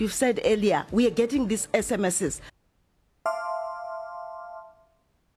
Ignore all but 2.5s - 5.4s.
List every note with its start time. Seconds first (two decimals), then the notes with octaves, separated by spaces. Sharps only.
3.26 E5 F5 A5 C6 D6 F6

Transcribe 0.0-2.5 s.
you said earlier. We are getting these SMSs,